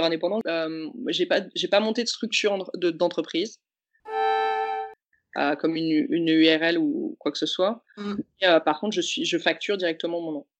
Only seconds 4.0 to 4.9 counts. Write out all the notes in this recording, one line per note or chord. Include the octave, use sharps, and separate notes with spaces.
A4 G5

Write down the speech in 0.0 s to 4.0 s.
indépendant. Euh, j'ai pas, j'ai pas monté de structure de, d'entreprise.